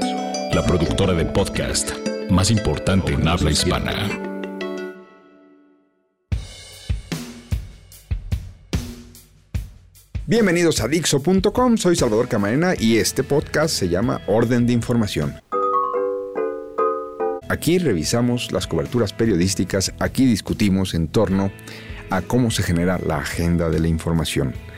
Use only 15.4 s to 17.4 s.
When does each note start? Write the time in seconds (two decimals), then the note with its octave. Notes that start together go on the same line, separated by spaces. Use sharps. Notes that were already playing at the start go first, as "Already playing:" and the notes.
15.52 D4 G4 B4 D#6
15.63 D#6
15.73 C#6
15.84 C6
15.94 D4 G4 B4
16.35 D4 F#4 A4 C5
16.78 D4 F#4 A4 C5 D#6
17.20 C#4 F4 A4 C5